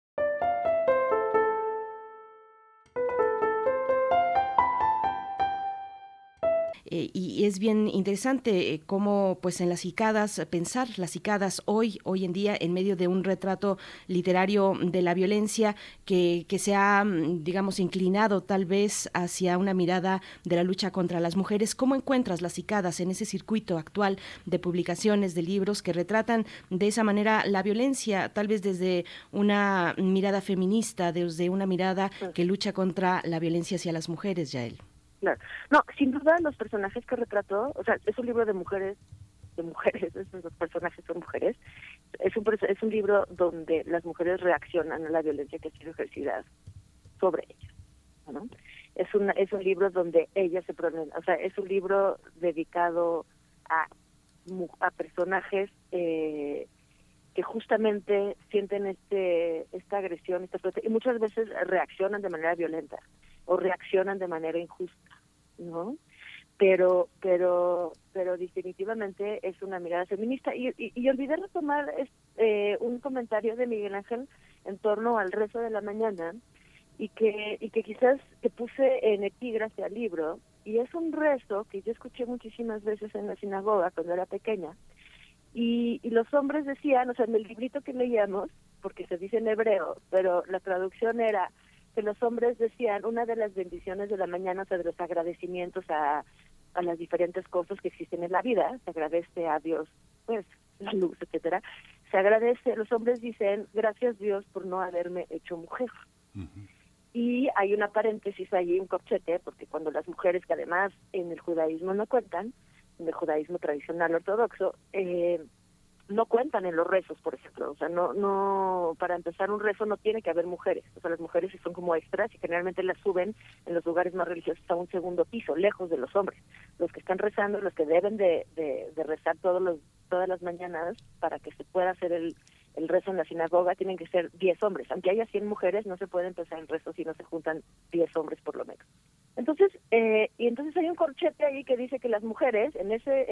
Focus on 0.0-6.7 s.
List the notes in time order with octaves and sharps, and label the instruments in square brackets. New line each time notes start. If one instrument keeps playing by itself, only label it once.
[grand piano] D5
F5
E5
C5
A4
A4
B4
B4
A4
A4
C5
C5
F5
G5
B5
A5
G5
G5
E5